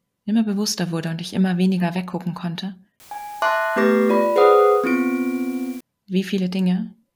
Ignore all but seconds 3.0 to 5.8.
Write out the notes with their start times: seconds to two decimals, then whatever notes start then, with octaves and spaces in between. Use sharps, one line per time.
3.11 G#5
3.42 E5 A5 C6 D6 F#6
3.76 A3 B3 G4 B4 D6 A#6
4.09 F4 D5 B5
4.36 G#4 B4 C5 F#5 D#6
4.84 B3 C4 F4 D7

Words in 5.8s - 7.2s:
wie viele Dinge